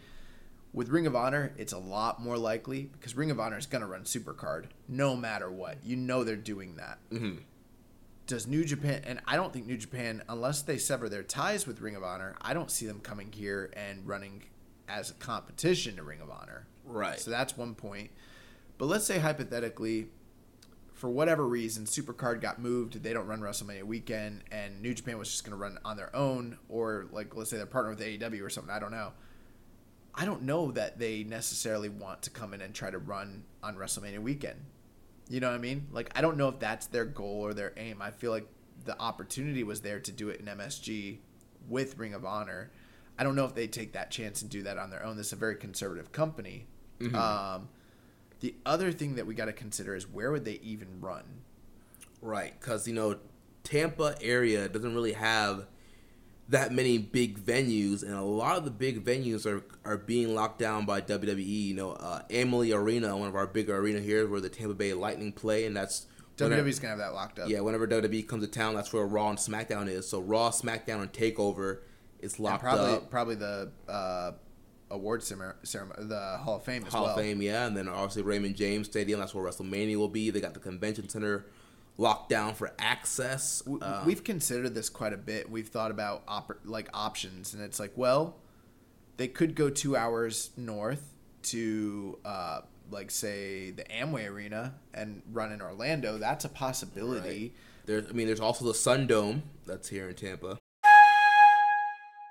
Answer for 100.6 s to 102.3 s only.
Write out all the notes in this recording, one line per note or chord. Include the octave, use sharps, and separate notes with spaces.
G#5